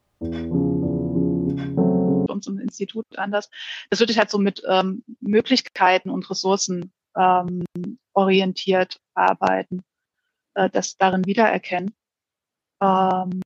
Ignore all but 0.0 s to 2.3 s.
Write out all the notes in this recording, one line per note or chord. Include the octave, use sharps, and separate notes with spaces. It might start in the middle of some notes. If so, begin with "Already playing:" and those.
E2
C#3 F3
E2
C#3 F3
C#3
F#3 A3 C4
C#3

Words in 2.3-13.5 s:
bei uns im Institut anders. Das würde ich halt so mit ähm, Möglichkeiten und Ressourcen ähm, orientiert arbeiten, äh, das darin wiedererkennen. Ähm,